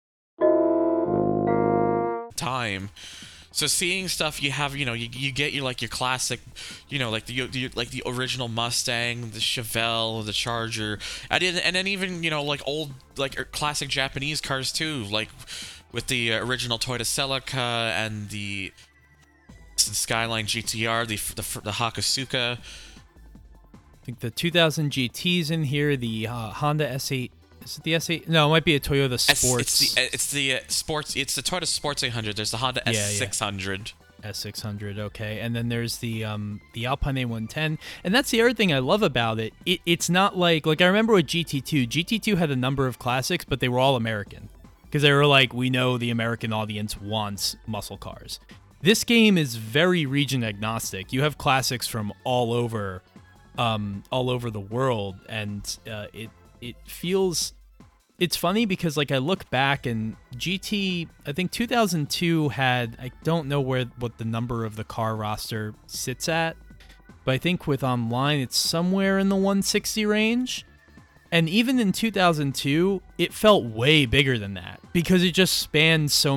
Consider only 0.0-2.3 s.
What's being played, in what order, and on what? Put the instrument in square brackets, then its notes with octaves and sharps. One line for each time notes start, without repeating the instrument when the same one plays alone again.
[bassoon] F2 [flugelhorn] E4 [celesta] F#4 D#5
[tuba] G#1 [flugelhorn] F4
[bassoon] A#3 [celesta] F5